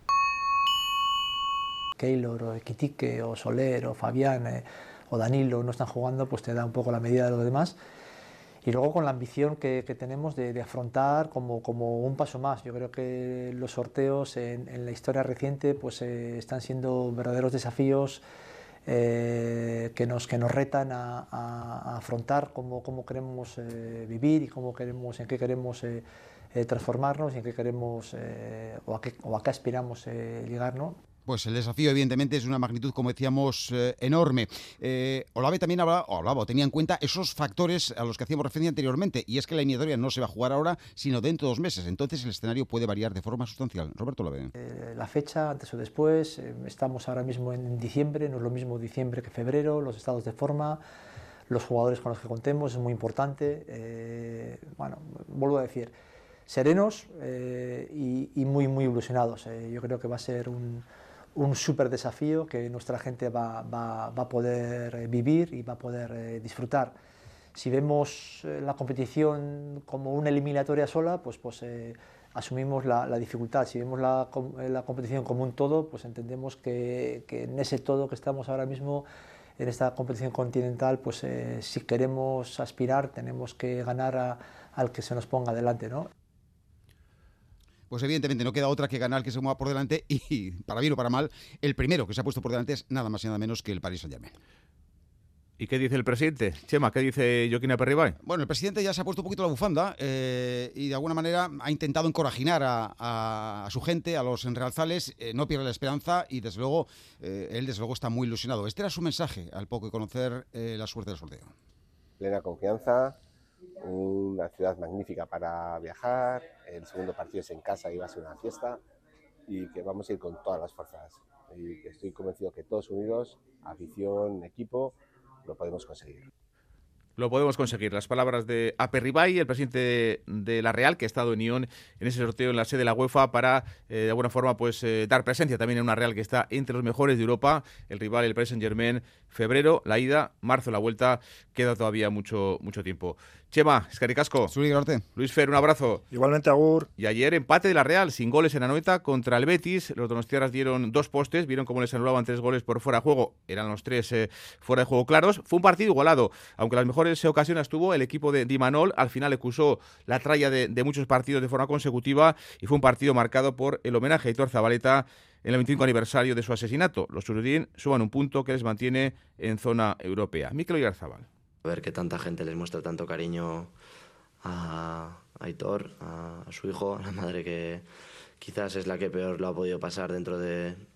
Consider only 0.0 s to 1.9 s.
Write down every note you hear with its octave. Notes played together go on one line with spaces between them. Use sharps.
C#6
F#7